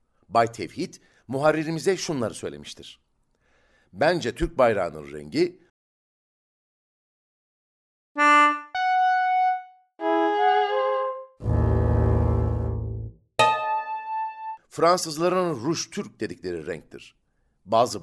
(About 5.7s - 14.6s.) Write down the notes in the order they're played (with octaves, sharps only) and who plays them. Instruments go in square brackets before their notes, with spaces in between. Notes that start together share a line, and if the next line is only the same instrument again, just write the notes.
[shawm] D4
[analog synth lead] F#5
[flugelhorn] E4 [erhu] G#4
[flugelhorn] F#5
C5
[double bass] A1 D#2
[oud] D#5 [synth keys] A5